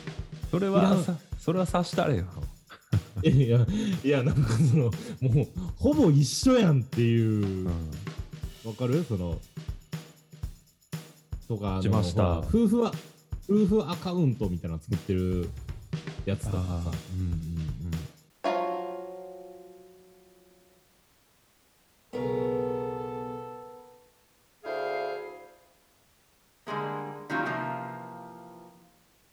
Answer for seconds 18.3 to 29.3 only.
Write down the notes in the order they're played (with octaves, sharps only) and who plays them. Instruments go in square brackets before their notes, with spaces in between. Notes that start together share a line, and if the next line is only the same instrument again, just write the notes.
[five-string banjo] F3 F#3 E4 F4 C#5
[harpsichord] B1 C#3 [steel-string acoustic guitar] B3 A#4 [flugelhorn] A4
[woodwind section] D2 E4 G#4 C5 F5
[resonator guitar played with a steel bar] D3 G3 G#3 A#3
D#3 F#3 G3 A#3 C#4 F4
C3 E3 F3 A#3 F4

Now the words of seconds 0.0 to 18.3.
それはさ。それは察したれよ。いや、いや、なんかその、もう、ほぼ一緒やんっていう。う、わ、んかる？その、とか、しました夫婦は、夫婦アカウントみたいなの作ってるやつとかさあ、ーうんうん